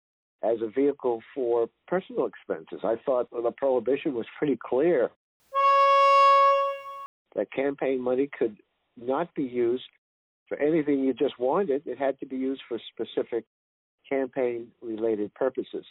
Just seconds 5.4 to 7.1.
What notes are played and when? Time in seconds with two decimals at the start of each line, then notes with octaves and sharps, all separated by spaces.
5.55 C#5